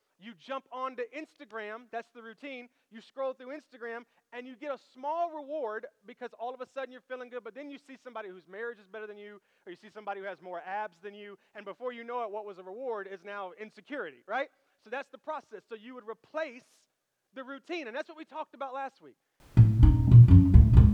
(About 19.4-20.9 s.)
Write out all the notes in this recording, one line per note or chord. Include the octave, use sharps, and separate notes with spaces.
A2
D#1 D#4
A#2
F#2 F3
D2 A2
D2 G#2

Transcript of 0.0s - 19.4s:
You jump onto Instagram, that's the routine. You scroll through Instagram and you get a small reward because all of a sudden you're feeling good, but then you see somebody whose marriage is better than you, or you see somebody who has more abs than you, and before you know it, what was a reward is now insecurity, right? So that's the process. So you would replace the routine, and that's what we talked about last week.